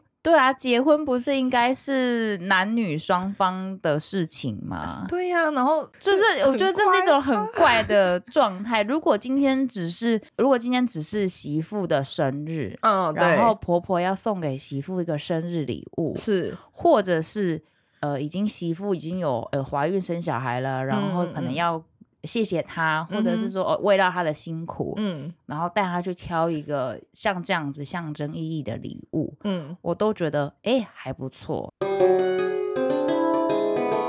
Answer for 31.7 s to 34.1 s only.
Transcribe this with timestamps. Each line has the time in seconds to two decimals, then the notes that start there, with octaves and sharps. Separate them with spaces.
31.81 G3
32.00 F#3
32.19 F#5
32.38 G#4
32.76 C4
32.90 D4
33.08 E4
33.34 D5
33.50 G#3
33.76 B3
33.91 A3